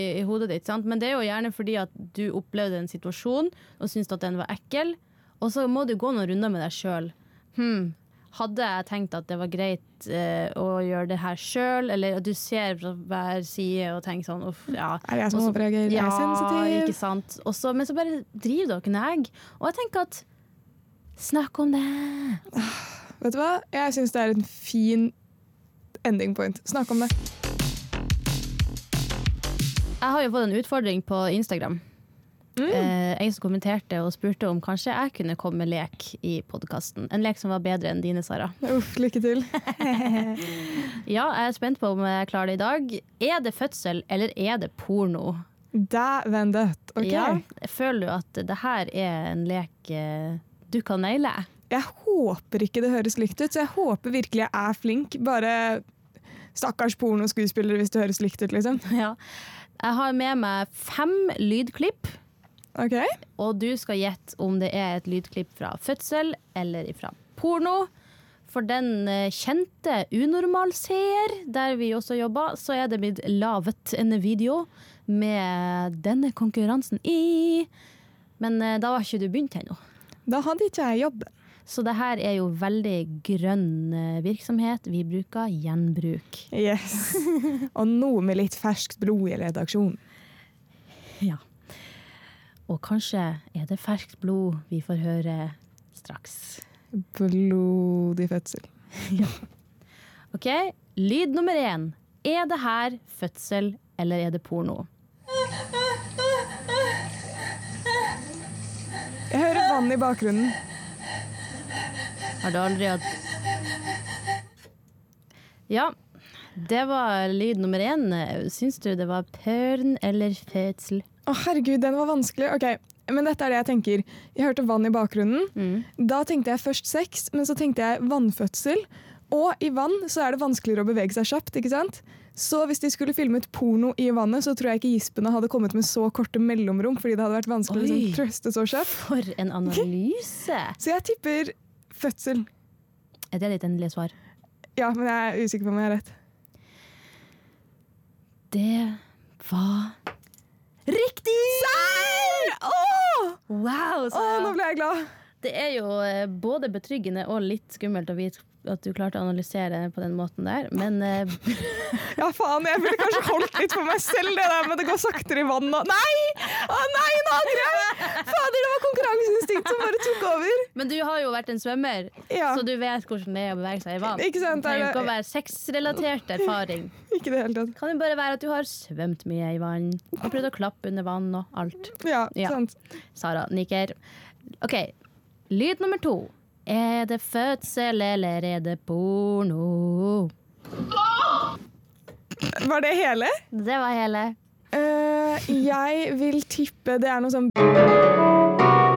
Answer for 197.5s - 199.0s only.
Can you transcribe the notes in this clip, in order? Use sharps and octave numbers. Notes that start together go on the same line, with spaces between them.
G#2 C#3 A3
D3 F3 B3 D5
G#4 D5
F#3
E4
C3 B3 F#4 A#4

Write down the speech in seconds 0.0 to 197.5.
i hodet ditt, sant? men det er jo gjerne fordi at du opplevde en situasjon og syntes at den var ekkel, og så må du gå noen runder med deg sjøl. Hmm. Hadde jeg tenkt at det var greit eh, å gjøre det her sjøl, eller at du ser fra hver side og tenker sånn uff, ja. Er det jeg som overreagerer? Ja. Jeg er Ja, sensitiv. ikke sant. Også, men så bare driver dere neg. Og jeg tenker at Snakk om det! Vet du hva? Jeg syns det er en fin ending point. Snakk om det. Jeg har jo fått en utfordring på Instagram. Mm. Eh, en som kommenterte og spurte om kanskje jeg kunne komme med lek i podkasten. En lek som var bedre enn dine, Sara. Uff, lykke til. Ja, jeg er spent på om jeg klarer det i dag. Er det fødsel, eller er det porno? Dæven dødt. Ok. Ja, føler du at det her er en lek eh, du kan naile? Jeg håper ikke det høres likt ut, så jeg håper virkelig jeg er flink. Bare stakkars pornoskuespillere hvis det høres likt ut, liksom. Ja. Jeg har med meg fem lydklipp, Ok? og du skal gjette om det er et lydklipp fra fødsel eller fra porno. For den eh, kjente Unormal-seer, der vi også jobber, så er det blitt laget en video med denne konkurransen i. Men eh, da var ikke du begynt ennå. Da hadde ikke jeg jobben. Så det her er jo veldig grønn eh, virksomhet. Vi bruker gjenbruk. Yes. Og noe med litt ferskt blod i redaksjonen. Ja. Og kanskje er det ferskt blod vi får høre straks. Blodig fødsel. ja. Ok, Lyd nummer én. Er det her fødsel, eller er det porno? Jeg hører vann i bakgrunnen. Har du aldri hatt Ja, det var lyd nummer én. Syns du det var pørn eller fødsel? Å herregud, den var vanskelig. Ok, men dette er det jeg tenker. Jeg hørte vann i bakgrunnen. Mm. Da tenkte jeg først sex, men så tenkte jeg vannfødsel. Og i vann så er det vanskeligere å bevege seg kjapt. ikke sant? Så hvis de skulle filmet porno i vannet, så tror jeg ikke gispene hadde kommet med så korte mellomrom. fordi det hadde vært vanskelig å liksom, trøste så kjapt. For en analyse! Så jeg tipper fødsel. Er det ditt endelige svar? Ja, men jeg er usikker på om jeg har rett. Det var riktig! Serr! Oh! Wow! Åh, nå ble jeg glad. Det er jo eh, både betryggende og litt skummelt å vite at du klarte å analysere på den måten der, men eh, Ja, faen, jeg ville kanskje holdt litt for meg selv, det der med det går saktere i vann og Nei! Å nei, nå angrer jeg! Fader, det var konkurranseinstinkt som bare tok over. Men du har jo vært en svømmer, Ja, så du vet hvordan det er å bevege seg i vann. Ikke sant, Det trenger er ikke å være sexrelatert erfaring. ikke det hele tatt. Kan jo bare være at du har svømt mye i vann og prøvd å klappe under vann og alt. Ja, Ja. sant. Sara nikker. OK, lyd nummer to. Er det fødsel, eller er det porno? Var det hele? Det var hele. Uh, jeg vil tippe det er noe sånn